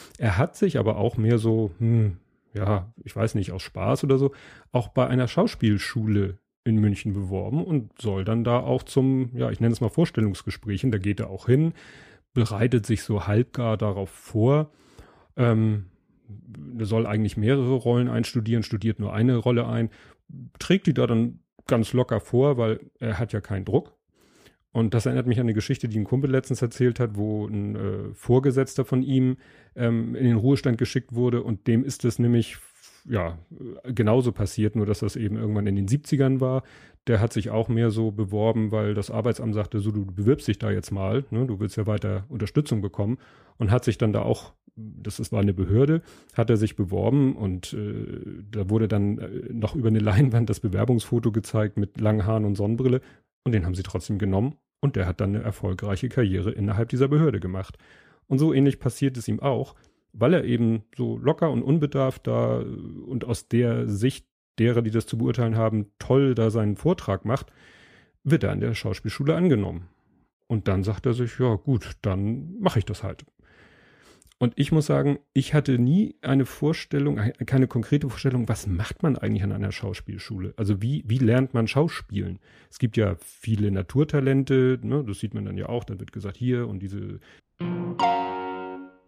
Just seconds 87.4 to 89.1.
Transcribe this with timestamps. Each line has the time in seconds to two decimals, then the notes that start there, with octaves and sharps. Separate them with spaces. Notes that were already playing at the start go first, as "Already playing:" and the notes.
87.61 B1 F3
87.99 C#4 F#4 A#4 F5 A#5